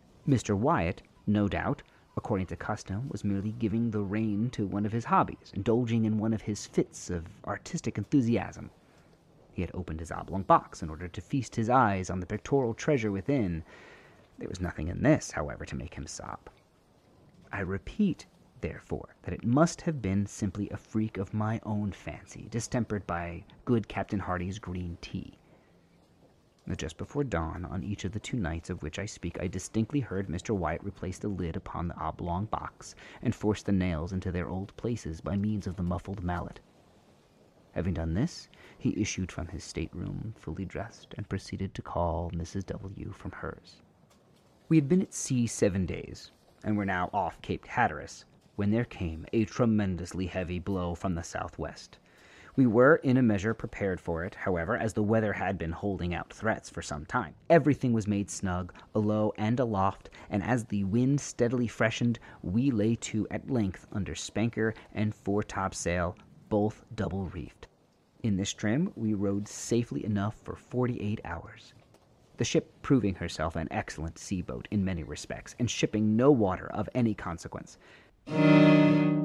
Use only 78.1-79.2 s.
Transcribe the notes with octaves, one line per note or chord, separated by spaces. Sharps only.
D#3 F#3 D4